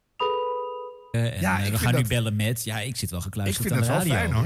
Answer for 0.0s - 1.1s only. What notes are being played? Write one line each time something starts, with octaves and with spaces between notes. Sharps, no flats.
G#4 A4 B4 B5 D#6 F7